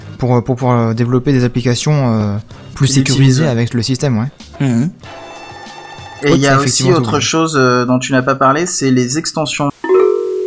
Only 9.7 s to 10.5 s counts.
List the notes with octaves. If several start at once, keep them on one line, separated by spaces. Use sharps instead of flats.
E4
F#4
A#4
G#4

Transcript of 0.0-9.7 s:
Pour, euh, pour pouvoir développer des applications euh, plus sécurisées avec le système, ouais. Mhm. Et il y a aussi autre chose dont tu n'as pas parlé, c'est les extensions.